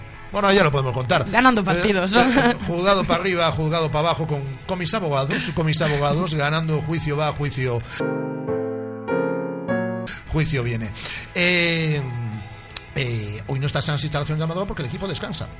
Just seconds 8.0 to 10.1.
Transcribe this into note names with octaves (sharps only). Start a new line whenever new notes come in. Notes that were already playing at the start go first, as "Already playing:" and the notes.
Already playing: C3 D#3 A3 C4 A#4
A2 A3 C4
C#3 F3 A3 C4 A#4
A#2 F#3 A#3 C#5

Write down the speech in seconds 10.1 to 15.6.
juicio viene. Eh, eh, hoy no estás en las instalaciones de Amador porque el equipo descansa.